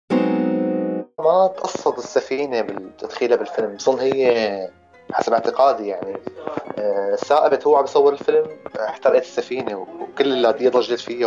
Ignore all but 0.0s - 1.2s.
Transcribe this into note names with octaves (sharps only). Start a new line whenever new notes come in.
F#3 G#3 B3 C4 D#4 C5